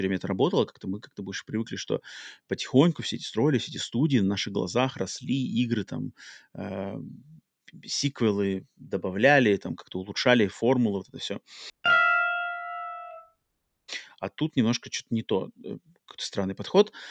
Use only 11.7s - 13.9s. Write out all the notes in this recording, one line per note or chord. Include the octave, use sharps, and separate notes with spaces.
E5 F5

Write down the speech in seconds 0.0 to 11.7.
время это работало, как-то мы как-то больше привыкли, что потихоньку все эти строились, эти студии на наших глазах росли, игры там э, сиквелы добавляли, там как-то улучшали формулы, вот это все.